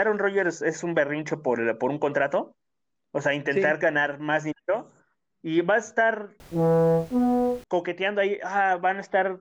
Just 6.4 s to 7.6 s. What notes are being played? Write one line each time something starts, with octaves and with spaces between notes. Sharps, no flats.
E3
B3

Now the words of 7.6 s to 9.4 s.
coqueteando ahí, ah, van a estar